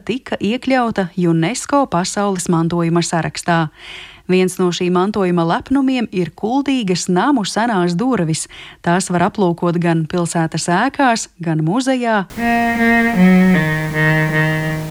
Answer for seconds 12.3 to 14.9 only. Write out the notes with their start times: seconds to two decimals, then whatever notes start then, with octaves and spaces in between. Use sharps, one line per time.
12.38 A#3
12.77 A#3
13.16 F#3
13.54 D#3
13.93 D#3
14.31 D#3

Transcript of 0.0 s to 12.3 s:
tika iekļauta UNESCO pasaules mantojuma sarakstā. Viens no šī mantojuma lepnumiem ir kuldīgas namu senās durvis. Tās var aplūkot gan pilsētas ēkās, gan muzejā,